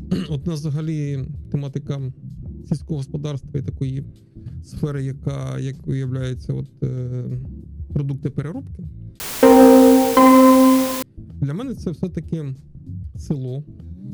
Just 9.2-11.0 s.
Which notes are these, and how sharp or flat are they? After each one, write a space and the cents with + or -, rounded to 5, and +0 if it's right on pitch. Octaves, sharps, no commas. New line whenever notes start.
C4 +0 A#4 +0 G5 +0
C4 +0 C6 -30